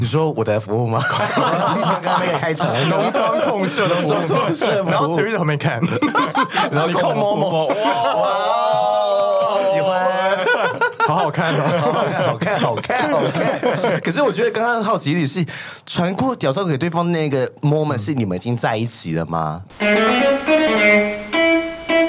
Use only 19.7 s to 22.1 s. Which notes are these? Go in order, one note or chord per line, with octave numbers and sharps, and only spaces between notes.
G#3
A3
B3
C#4
D#4
D#4
A3
G#3
E4
E4